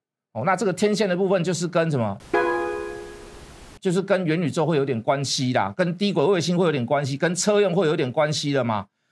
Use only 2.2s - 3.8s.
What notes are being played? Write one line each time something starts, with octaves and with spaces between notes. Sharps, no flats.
F4 G#4 B4 G#5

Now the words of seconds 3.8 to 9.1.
就是跟元宇宙会有点关系啦，跟低轨卫星会有点关系，跟车用会有点关系的嘛。